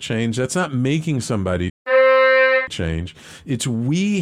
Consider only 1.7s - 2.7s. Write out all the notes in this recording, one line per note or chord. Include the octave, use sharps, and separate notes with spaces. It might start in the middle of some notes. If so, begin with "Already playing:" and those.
C4 C5